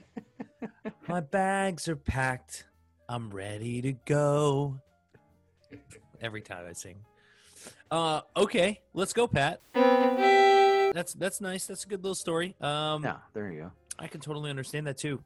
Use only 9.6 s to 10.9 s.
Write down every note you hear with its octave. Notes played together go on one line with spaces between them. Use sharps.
B3 C4
G4 E5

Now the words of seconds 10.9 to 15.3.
That's that's nice. That's a good little story. Um, Yeah, there you go. I can totally understand that too.